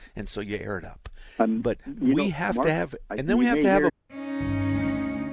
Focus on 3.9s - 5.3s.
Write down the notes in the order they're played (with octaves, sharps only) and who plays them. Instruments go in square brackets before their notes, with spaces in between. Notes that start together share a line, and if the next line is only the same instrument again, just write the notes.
[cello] C#4 D#4
[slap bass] G1
D2 A3 D4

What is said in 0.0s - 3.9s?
And so you air it up. Um, but we know, have Mark, to have, and then we have to have a